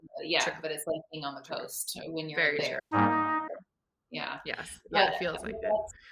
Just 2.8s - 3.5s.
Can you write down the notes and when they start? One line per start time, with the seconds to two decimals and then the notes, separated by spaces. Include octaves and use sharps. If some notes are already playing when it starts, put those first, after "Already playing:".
2.92 G#2 G3 A#3 D#4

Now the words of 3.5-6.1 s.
True. Yeah. Yes. Yeah, but, it feels like it.